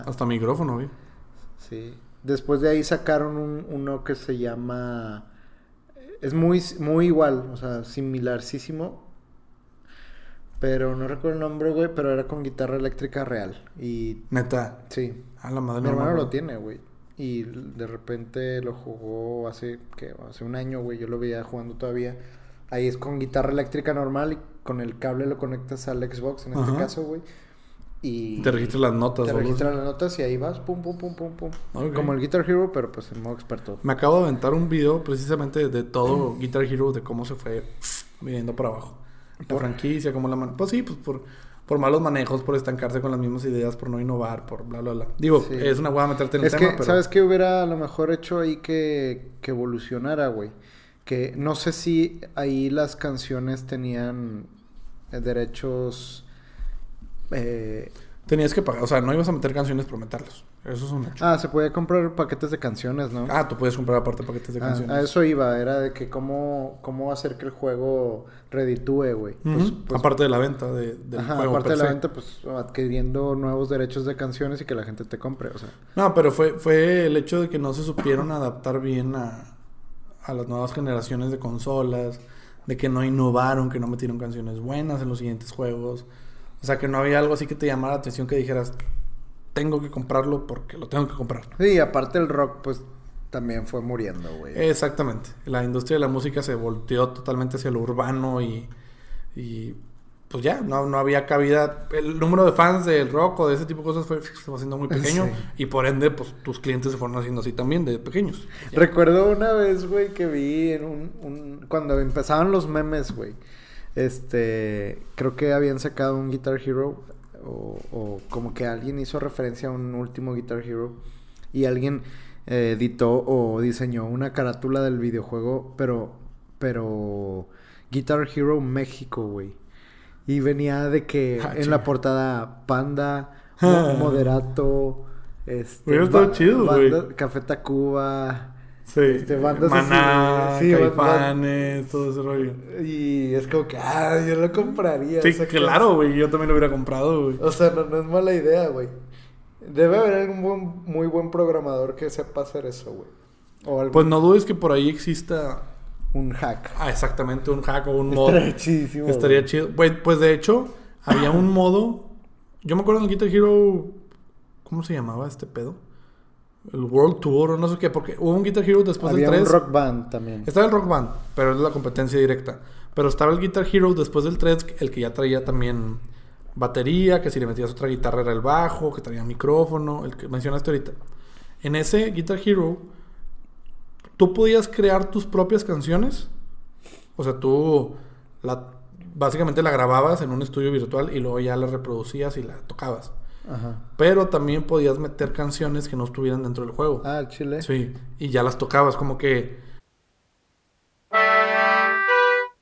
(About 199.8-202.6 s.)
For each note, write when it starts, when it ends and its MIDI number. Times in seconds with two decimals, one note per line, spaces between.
201.13 201.96 55
201.13 201.96 57
201.13 201.42 76
201.55 202.40 67
202.08 202.41 71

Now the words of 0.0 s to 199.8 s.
Hasta micrófono, güey. Sí. Después de ahí sacaron un, uno que se llama... Es muy, muy igual, o sea, similarcísimo. Pero no recuerdo el nombre, güey, pero era con guitarra eléctrica real. Y Neta. sí, A la madre mi no me hermano lo tiene, güey. Y de repente lo jugó hace, ¿qué? Hace un año, güey. Yo lo veía jugando todavía. Ahí es con guitarra eléctrica normal y con el cable lo conectas al Xbox, en este Ajá. caso, güey. Y Te registras las notas. te así. las notas y ahí vas, pum, pum, pum, pum, pum. Como el Guitar Hero, pero pues en modo experto. Me acabo de aventar un video precisamente de todo Guitar Hero, de cómo se fue viniendo para abajo. La ¿Por? franquicia, cómo la man... Pues sí, pues por, por malos manejos, por estancarse con las mismas ideas, por no innovar, por bla, bla, bla. Digo, Sí. es una hueá meterte en el Es tema, que, pero... ¿sabes qué hubiera a lo mejor hecho ahí que, que evolucionara, güey? Que no sé si ahí las canciones tenían eh, derechos... eh, Tenías que pagar, o sea, no ibas a meter canciones por meterlas. Eso es un hecho. Ah, se podía comprar paquetes de canciones, ¿no? Ah, tú puedes comprar aparte paquetes de Ah, canciones. a eso iba, era de que cómo, cómo hacer que el juego reditúe, güey. Pues- pues, aparte de la venta de, del ajá, juego. aparte de la venta, pues adquiriendo nuevos derechos de canciones y que la gente te compre, o sea. No, pero fue, fue el hecho de que no se supieron adaptar bien a, a las nuevas generaciones de consolas, de que no innovaron, que no metieron canciones buenas en los siguientes juegos. O sea, que no había algo así que te llamara la atención que dijeras, tengo que comprarlo porque lo tengo que comprar. Sí, aparte el rock, pues también fue muriendo, güey. Exactamente. La industria de la música se volteó totalmente hacia lo urbano y, y pues ya, no, no había cabida. El número de fans del rock o de ese tipo de cosas fue, se fue haciendo muy pequeño Sí. y por ende, pues tus clientes se fueron haciendo así también, de pequeños. Ya. Recuerdo una vez, güey, que vi en un, un- Cuando empezaban los memes, güey. Este... Creo que habían sacado un Guitar Hero. O, o como que alguien hizo referencia a un último Guitar Hero. Y alguien eh, editó o diseñó una carátula del videojuego. Pero... Pero... Guitar Hero México, güey. Y venía de que Ah, en la portada Panda, Mo- Moderato... Este, estado chido, banda- Café Tacuba... Sí. Este, bandas así, Maná, sí, Caifanes, todo ese rollo. Y es como que, ah, yo lo compraría. Sí, claro, güey. Yo también lo hubiera comprado, güey. O sea, no, no es mala idea, güey. Debe haber algún buen- muy buen programador que sepa hacer eso, güey. O algún, Pues no dudes que por ahí exista un hack. ah, exactamente un hack o un mod. Estaría chidísimo. Estaría güey. chido. Pues, pues de hecho, había un modo. Yo me acuerdo en Guitar Hero. ¿Cómo se llamaba este pedo? El World Tour o no sé qué. Porque hubo un Guitar Hero después Había del un 3. rock band también. Estaba el Rock Band, pero es la competencia directa. Pero estaba el Guitar Hero después del 3, el que ya traía también batería, que si le metías otra guitarra era el bajo, que traía micrófono, el que mencionaste ahorita. En ese Guitar Hero, tú podías crear tus propias canciones. O sea, tú la, básicamente la grababas en un estudio virtual y luego ya la reproducías y la tocabas. Ajá. Pero también podías meter canciones que no estuvieran dentro del juego. Ah, chile. Sí, y ya las tocabas, como que